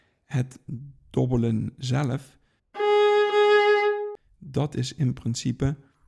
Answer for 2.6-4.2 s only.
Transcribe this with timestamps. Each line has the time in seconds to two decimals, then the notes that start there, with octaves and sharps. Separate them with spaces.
2.78 G#4
3.32 G#4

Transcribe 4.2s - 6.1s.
Dat is in principe